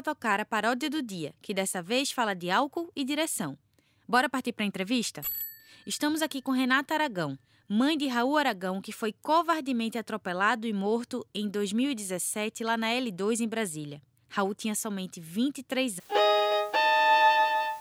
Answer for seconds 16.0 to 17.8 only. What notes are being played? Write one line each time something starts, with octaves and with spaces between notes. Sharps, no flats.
G#4 D#5
D#5 A5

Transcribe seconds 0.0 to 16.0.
tocar a paródia do dia, que dessa vez fala de álcool e direção. Bora partir para a entrevista? Estamos aqui com Renata Aragão, mãe de Raul Aragão, que foi covardemente atropelado e morto em 2017 lá na L2 em Brasília. Raul tinha somente 23